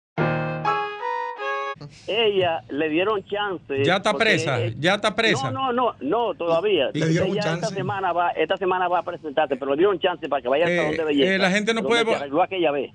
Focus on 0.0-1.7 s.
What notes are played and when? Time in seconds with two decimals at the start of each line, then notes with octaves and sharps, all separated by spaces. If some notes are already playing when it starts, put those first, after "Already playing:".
0.18 D#2 A#2 C5
0.65 G#4 G#5 C#6 E6
1.01 B4 A#5
1.37 G#4 C#5